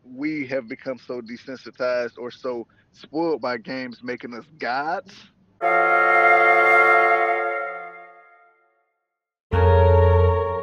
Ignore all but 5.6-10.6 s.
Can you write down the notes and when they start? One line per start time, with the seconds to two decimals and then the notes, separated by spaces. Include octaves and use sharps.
5.62 F3 F#4 A4 C#5 D#5 F5
9.53 F2 C#3 A4 A#4 C#5 G#5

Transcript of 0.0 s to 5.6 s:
We have become so desensitized or so spoiled by games making us gods